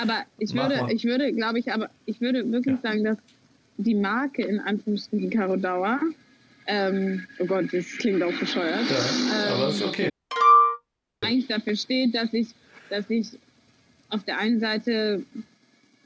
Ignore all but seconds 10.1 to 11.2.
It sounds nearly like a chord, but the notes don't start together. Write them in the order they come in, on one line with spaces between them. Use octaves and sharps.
C6 A#4 D6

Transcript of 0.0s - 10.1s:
Aber ich Mach würde, mal. ich würde, glaube ich, aber ich würde wirklich Ja. sagen, dass die Marke in Anführungsstrichen Caro Dauer, ähm, oh Gott, das klingt auch bescheuert, Ja, aber ist ähm, okay.